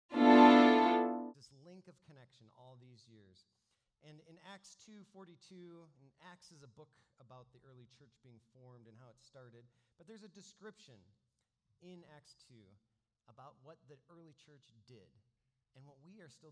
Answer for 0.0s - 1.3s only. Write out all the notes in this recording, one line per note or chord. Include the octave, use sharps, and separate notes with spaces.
B3 D4 E4 F4 A4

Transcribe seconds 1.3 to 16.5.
this link of connection all these years. And in Acts 2:42, and Acts is a book about the early church being formed and how it started, but there's a description in Acts 2 about what the early church did and what we are still